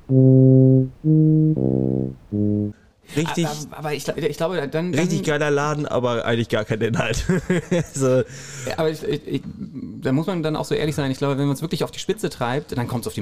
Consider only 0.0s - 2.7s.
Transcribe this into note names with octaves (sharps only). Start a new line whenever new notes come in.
C3
D#3
C2
G#2